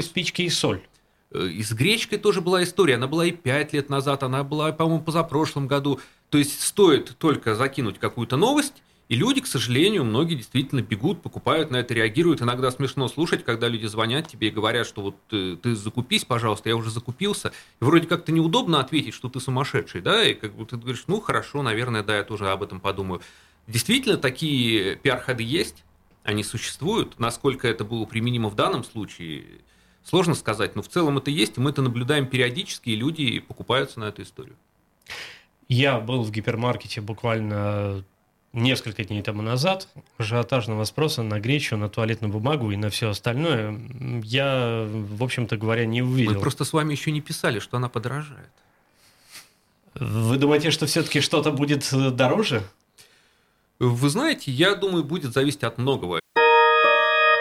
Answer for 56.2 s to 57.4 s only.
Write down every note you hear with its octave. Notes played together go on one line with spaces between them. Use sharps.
A#4 D#5 D#6 G#6
D5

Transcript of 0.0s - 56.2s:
Это спички и соль. Э, и с гречкой тоже была история. Она была и 5 лет назад, она была, по-моему, позапрошлом году. То есть стоит только закинуть какую-то новость, и люди, к сожалению, многие действительно бегут, покупают на это, реагируют. Иногда смешно слушать, когда люди звонят тебе и говорят, что вот ты, ты закупись, пожалуйста, я уже закупился. И вроде как-то неудобно ответить, что ты сумасшедший, да, и как бы ты говоришь, ну хорошо, наверное, да, я тоже об этом подумаю. Действительно, такие пиар-ходы есть, они существуют. Насколько это было применимо в данном случае, Сложно сказать, но в целом это есть, и мы это наблюдаем периодически, и люди покупаются на эту историю. Я был в гипермаркете буквально несколько дней тому назад. Ажиотажного спроса на гречу, на туалетную бумагу и на все остальное я, в общем-то говоря, не увидел. Мы просто с вами еще не писали, что она подорожает. Вы думаете, что все-таки что-то будет дороже? Вы знаете, я думаю, будет зависеть от многого.